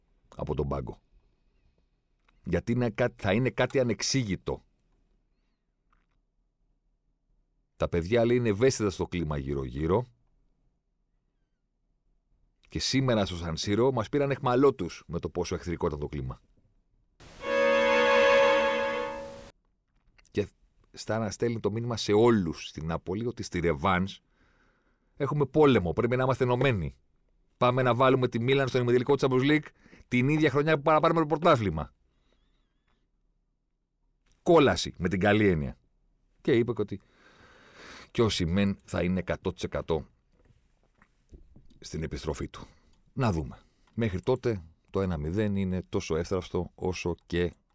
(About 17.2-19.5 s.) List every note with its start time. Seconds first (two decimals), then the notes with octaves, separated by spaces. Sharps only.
17.45 A#3 D#4 B4 C#5 A5 C6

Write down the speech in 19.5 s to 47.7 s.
Και στα να στέλνει το μήνυμα σε όλους στην Νάπολη ότι στη Ρεβάνς έχουμε πόλεμο. Πρέπει να είμαστε ενωμένοι. Πάμε να βάλουμε τη Μίλαν στον ημιτελικό της Champions League την ίδια χρονιά που παραπάρουμε το πρωτάθλημα. Κόλαση με την καλή έννοια. Και είπε ότι και ο Σιμέν θα είναι 100% στην επιστροφή του. Να δούμε. Μέχρι τότε το 1-0 είναι τόσο εύθραυστο όσο και